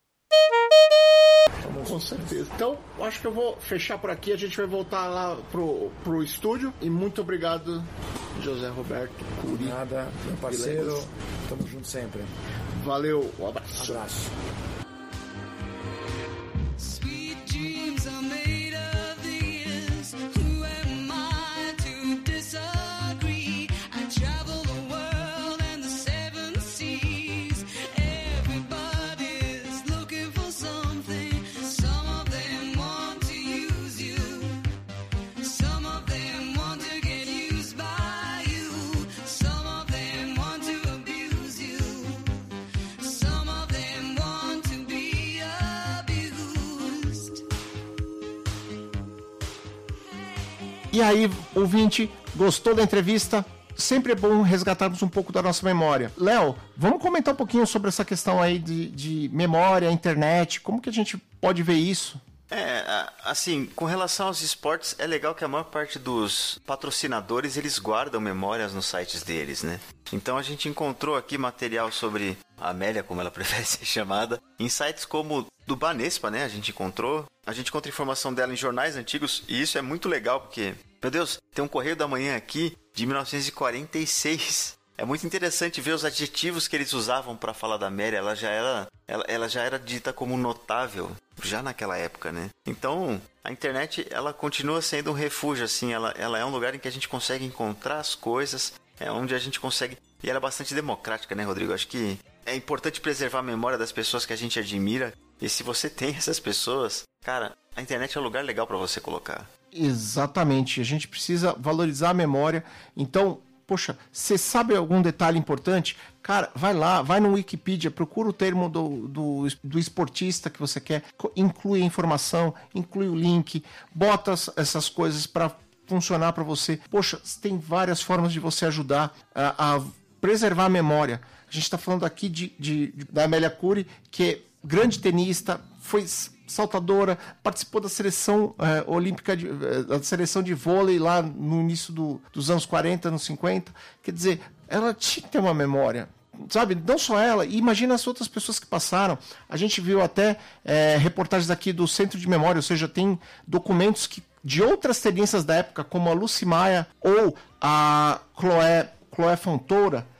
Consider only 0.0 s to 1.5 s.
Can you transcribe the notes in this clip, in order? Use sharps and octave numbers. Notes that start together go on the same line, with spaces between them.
D#5
A#4
D#5
D#5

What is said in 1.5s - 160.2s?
Toma um Com susto. certeza. Então, acho que eu vou fechar por aqui. A gente vai voltar lá pro, pro estúdio. E muito obrigado, José Roberto Curi. Nada, meu parceiro, tamo junto sempre. Valeu, um abraço. Abraço. E aí, ouvinte, gostou da entrevista? Sempre é bom resgatarmos um pouco da nossa memória. Léo, vamos comentar um pouquinho sobre essa questão aí de, de memória, internet. Como que a gente pode ver isso? É, assim, com relação aos esportes, é legal que a maior parte dos patrocinadores, eles guardam memórias nos sites deles, né? Então a gente encontrou aqui material sobre a Amélia, como ela prefere ser chamada, em sites como do Banespa, né? A gente encontrou. A gente encontra informação dela em jornais antigos, e isso é muito legal, porque, meu Deus, tem um Correio da Manhã aqui de 1946. É muito interessante ver os adjetivos que eles usavam para falar da Mary. Ela já era, ela, ela já era dita como notável já naquela época, né? Então a internet ela continua sendo um refúgio, assim. Ela, ela é um lugar em que a gente consegue encontrar as coisas, é onde a gente consegue E era bastante democrática, né, Rodrigo? Acho que é importante preservar a memória das pessoas que a gente admira. E se você tem essas pessoas, cara, a internet é um lugar legal pra você colocar. Exatamente. A gente precisa valorizar a memória. Então, poxa, você sabe algum detalhe importante? Cara, vai lá, vai no Wikipedia, procura o termo do, do, do esportista que você quer, inclui a informação, inclui o link, bota as- essas coisas para funcionar para você. Poxa, tem várias formas de você ajudar a, a preservar a memória. A gente está falando aqui de, de- de- da Amélia Cury, que é grande tenista, foi saltadora, participou da seleção eh, olímpica, de, eh, da seleção de vôlei lá no início do- dos anos 40, anos 50. Quer dizer, ela tinha que ter uma memória. Sabe, não só ela, imagina as outras pessoas que passaram. A gente viu até eh, reportagens aqui do Centro de Memória, ou seja, tem documentos que, de outras tenistas da época, como a Lucy Maia ou a Chloé, Chloé Fontoura,